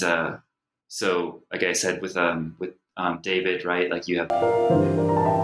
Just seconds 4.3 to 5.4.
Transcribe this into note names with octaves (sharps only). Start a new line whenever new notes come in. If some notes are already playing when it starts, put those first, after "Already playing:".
Already playing: D5 E5 F5 G5
A#4
G2 E3 C5
A#4 D5
A#5
A5
E5 G5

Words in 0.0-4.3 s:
uh, so, like I said, with um, with um, David, right? Like you have